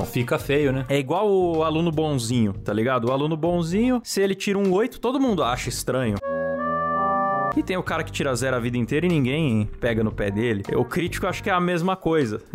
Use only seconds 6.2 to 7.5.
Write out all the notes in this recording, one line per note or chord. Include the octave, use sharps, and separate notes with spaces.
E2 C#5
E2 D5
G3
C#3